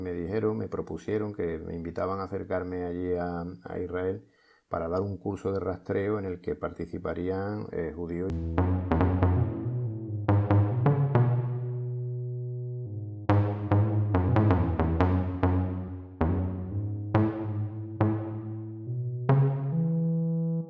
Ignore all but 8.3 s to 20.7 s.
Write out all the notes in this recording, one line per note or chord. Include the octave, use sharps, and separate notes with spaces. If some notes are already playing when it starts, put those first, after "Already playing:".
Already playing: E2
F#2
E2
F#2
F#2
B2
A2
B2
A2
G#2
G#2
G#2
B2
D3
C#3
B2
G#2
G#2
G#2
A2
G#2
F#2
B2
A2
G#2
F#2
E2
E2
F#2
F#2
E2
F#2
G#2
A2
G#2
A2
A2
B2
C#3
E3